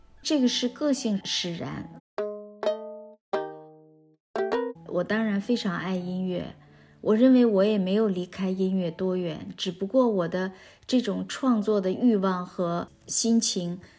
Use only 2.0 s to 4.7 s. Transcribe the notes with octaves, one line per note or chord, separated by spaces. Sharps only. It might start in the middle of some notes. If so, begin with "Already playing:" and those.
G#3
A3 D#5
D#3 D#4 G4
A3 G4
C4 A#4 B4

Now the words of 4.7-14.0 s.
我当然非常爱音乐，我认为我也没有离开音乐多远，只不过我的这种创作的欲望和心情